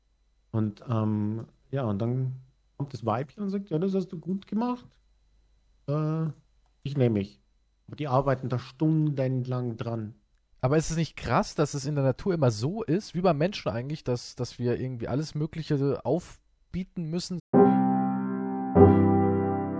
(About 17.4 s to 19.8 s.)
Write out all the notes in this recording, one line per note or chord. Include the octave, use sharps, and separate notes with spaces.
C3 G3 C4 G4
G2 E3 G3 C4 G4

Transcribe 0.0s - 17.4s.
Und ähm, ja, und dann kommt das Weibchen und sagt, ja, das hast du gut gemacht. Äh, ich nehme mich. Aber die arbeiten da stundenlang dran. Aber ist es nicht krass, dass es in der Natur immer so ist, wie beim Menschen eigentlich, dass, dass wir irgendwie alles Mögliche aufbieten müssen?